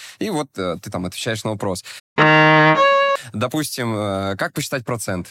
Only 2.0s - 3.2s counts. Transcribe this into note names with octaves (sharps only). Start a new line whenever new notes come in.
D#3
C#5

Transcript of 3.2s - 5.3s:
Допустим, э, как посчитать процент?